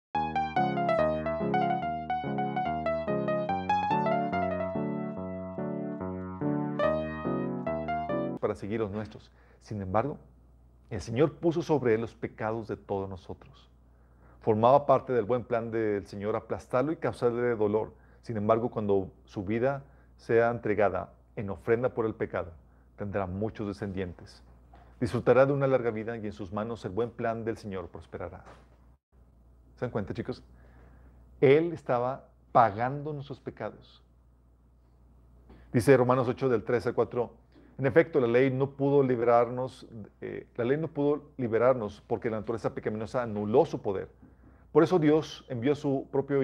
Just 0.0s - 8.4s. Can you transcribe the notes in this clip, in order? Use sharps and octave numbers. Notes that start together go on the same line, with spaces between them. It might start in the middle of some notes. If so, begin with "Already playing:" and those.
D#2 G#5
G5
C#3 F3 G#3 F#5
F5
E5
D#2 D#5
E5
C#3 F3 G#3
F#5
F5
F#5
D#2 F5
F#5
C#3 F3 G#3
F#5
F#5
D#2 F5
E5
C#3 F3 G#3 D#5
D#5
F#2 G5
G#5
G#5
D3 F#3 A3 D4 A5
E5
F5
F#2 F5
E5
D#5
E5
D3 F#3 A3 D4
F#2
D3 F#3 A3 D4
F#2
D3 F#3 A3 D4
D5
D#2 D#5
C#3 F#3 B3 E4
D#2 E5
F5
C#3 F#3 B3 E4 D5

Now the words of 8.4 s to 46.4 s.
para seguir los nuestros. Sin embargo, el Señor puso sobre él los pecados de todos nosotros. Formaba parte del buen plan del Señor aplastarlo y causarle dolor. Sin embargo, cuando su vida sea entregada en ofrenda por el pecado, tendrá muchos descendientes. Disfrutará de una larga vida y en sus manos el buen plan del Señor prosperará. ¿Se dan cuenta, chicos? Él estaba pagando nuestros pecados. Dice Romanos 8 del 13 al 4. En efecto, la ley no pudo liberarnos, eh, la ley no pudo liberarnos porque la naturaleza pecaminosa anuló su poder. Por eso Dios envió a su propio